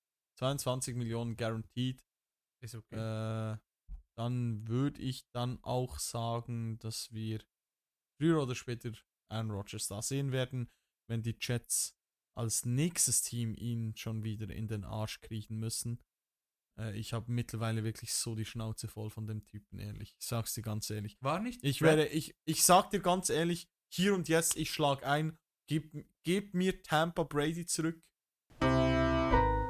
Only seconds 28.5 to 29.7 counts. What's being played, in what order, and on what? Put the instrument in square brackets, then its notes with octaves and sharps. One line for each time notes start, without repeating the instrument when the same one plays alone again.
[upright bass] C#2 [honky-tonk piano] C3 [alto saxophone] E4
[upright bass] G#1 D#4 [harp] C4 B4 A#5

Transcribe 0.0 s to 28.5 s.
22 Millionen guaranteed. Ist okay. Äh, dann würde ich dann auch sagen, dass wir früher oder später Aaron Rodgers da sehen werden, wenn die Jets als nächstes Team ihn schon wieder in den Arsch kriechen müssen. Äh, ich habe mittlerweile wirklich so die Schnauze voll von dem Typen, ehrlich. Ich sag's dir ganz ehrlich. War nicht Ich werde, ich, ich sag dir ganz ehrlich, hier und jetzt, ich schlag ein, gib, gib mir Tampa Brady zurück